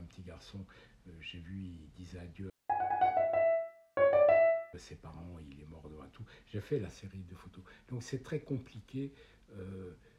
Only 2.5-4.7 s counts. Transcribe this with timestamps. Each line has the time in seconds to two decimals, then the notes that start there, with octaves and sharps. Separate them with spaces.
2.69 G#5
2.80 F#5
2.90 G#5
3.01 F#5
3.17 E5
3.33 E5
3.97 C#5
4.13 D5
4.29 E5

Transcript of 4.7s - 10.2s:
à ses parents, il est mort devant tout. J'ai fait la série de photos. Donc c'est très compliqué.